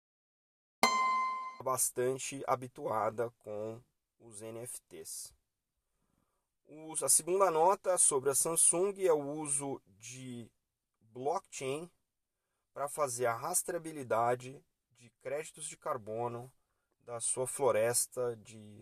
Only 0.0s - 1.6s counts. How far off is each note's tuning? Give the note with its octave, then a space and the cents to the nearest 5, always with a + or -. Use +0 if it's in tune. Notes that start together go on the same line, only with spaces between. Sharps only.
C6 -15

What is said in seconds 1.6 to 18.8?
bastante habituada com os NFTs. a segunda nota sobre a Samsung é o uso de blockchain para fazer a rastreabilidade de créditos de carbono da sua floresta de